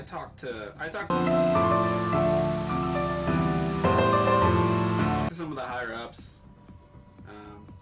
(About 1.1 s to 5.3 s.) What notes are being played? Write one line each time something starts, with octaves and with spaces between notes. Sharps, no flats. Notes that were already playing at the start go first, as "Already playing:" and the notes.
Already playing: F2 D3 F3 B3 C5 C6
E5 E6
A2 F3 A3 D6
C6
D5 D6
D2 D3 F3 A3 E5 E6
D2 C3 F3 D6
E6
D5 D6
D2 C3 E3 G3 B3
A2 G3 B3 C5 C6
C5 C6
D5 D6
C5 C6
A2 F3 A3
D2 D3 A3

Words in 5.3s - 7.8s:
to some of the higher ups. Um,